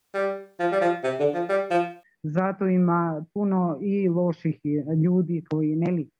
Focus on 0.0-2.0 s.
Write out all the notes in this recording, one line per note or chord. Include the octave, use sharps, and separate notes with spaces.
G3
F3
G3
F3
C3
D3
F3
G3
F3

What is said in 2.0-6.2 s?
zato ima puno i loših ljudi koji ne